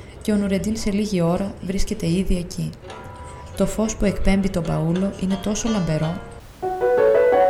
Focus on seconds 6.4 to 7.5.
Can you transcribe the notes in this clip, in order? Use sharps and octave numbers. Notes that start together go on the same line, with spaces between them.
F#4
F#4 B4
A4 C#5
B4 E5
C#5 F#5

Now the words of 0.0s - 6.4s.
και ο Νουρεντίν σε λίγη ώρα βρίσκεται ήδη εκεί. Το φως που εκπέμπει τον Παούλο είναι τόσο λαμπερό